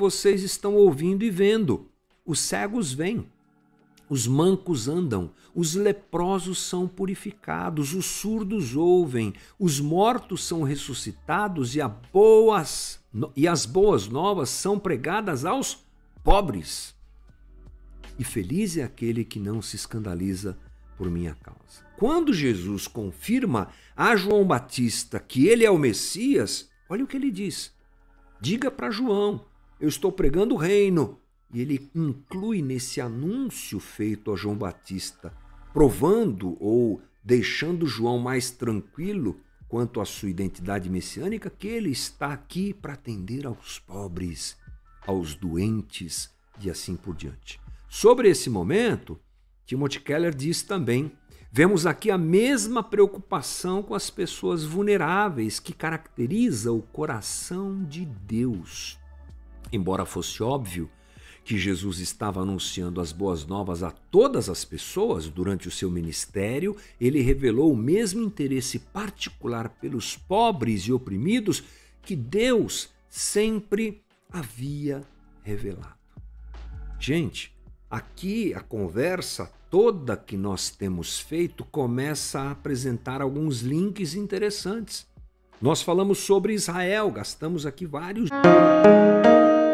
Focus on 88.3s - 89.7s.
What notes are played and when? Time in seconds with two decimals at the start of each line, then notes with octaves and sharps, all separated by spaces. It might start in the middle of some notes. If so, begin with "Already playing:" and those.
Already playing: C#4
88.44 F3 D#4
88.84 G#3
89.24 A#3 D#4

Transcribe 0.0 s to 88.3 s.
vocês estão ouvindo e vendo. Os cegos vêm, os mancos andam, os leprosos são purificados, os surdos ouvem, os mortos são ressuscitados e, boas, e as boas novas são pregadas aos pobres. E feliz é aquele que não se escandaliza por minha causa. Quando Jesus confirma a João Batista que ele é o Messias, Olha o que ele diz. Diga para João: eu estou pregando o reino. E ele inclui nesse anúncio feito a João Batista, provando ou deixando João mais tranquilo quanto à sua identidade messiânica, que ele está aqui para atender aos pobres, aos doentes e assim por diante. Sobre esse momento, Timothy Keller diz também Vemos aqui a mesma preocupação com as pessoas vulneráveis que caracteriza o coração de Deus. Embora fosse óbvio que Jesus estava anunciando as boas novas a todas as pessoas durante o seu ministério, ele revelou o mesmo interesse particular pelos pobres e oprimidos que Deus sempre havia revelado. Gente, aqui a conversa toda que nós temos feito começa a apresentar alguns links interessantes. Nós falamos sobre Israel, gastamos aqui vários